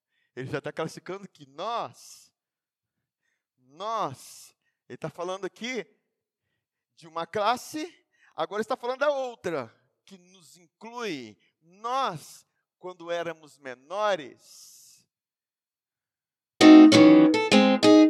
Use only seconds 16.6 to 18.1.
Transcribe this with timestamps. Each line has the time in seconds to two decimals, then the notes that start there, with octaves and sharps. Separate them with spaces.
16.61 A3 C4 D#4 F#4
16.92 D#3 E3 F#3 C#4
17.34 A4
17.52 G#3 C4
17.83 D#4 G#4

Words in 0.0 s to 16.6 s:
Ele já está classificando que nós nós. Ele está falando aqui de uma classe, agora está falando da outra, que nos inclui. Nós, quando éramos menores,